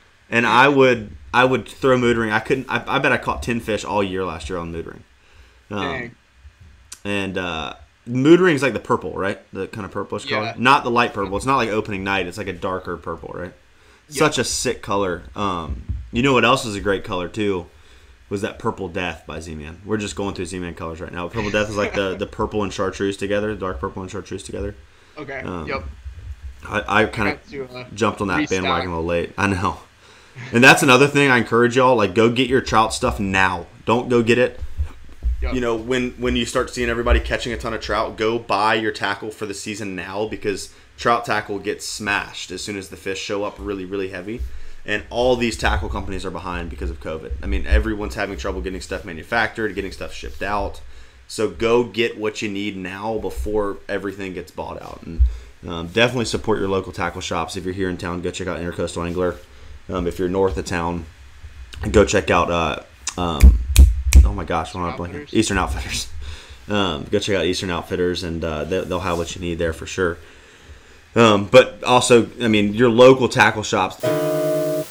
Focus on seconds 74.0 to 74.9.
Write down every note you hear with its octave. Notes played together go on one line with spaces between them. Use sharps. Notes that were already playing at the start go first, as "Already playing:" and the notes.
D3 D#3 F4 B4 D#5